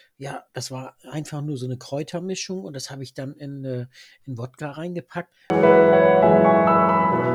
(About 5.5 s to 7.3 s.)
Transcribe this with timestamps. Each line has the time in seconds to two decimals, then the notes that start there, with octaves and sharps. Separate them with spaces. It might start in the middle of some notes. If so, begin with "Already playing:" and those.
Already playing: F#2 E3 G#3 C#5 F#5
5.63 B4 E5
5.93 C#5 F#5
6.22 F#2 E3 G#3 E5 G#5
6.44 G#5 C#6
6.67 B5 E6
6.89 B5 E6
7.12 B2 B3 E4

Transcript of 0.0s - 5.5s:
ja, das war einfach nur so eine Kräutermischung und das habe ich dann in, äh, in Wodka reingepackt